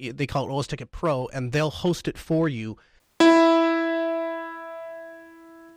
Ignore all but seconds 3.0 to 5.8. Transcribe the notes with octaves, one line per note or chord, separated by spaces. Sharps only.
E4 E5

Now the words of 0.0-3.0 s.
They call it OS Ticket Pro, and they'll host it for you.